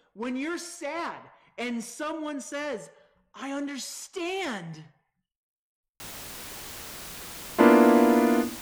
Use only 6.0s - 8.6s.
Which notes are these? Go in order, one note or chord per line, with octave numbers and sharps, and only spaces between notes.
A#3 B3 D4 E4 F4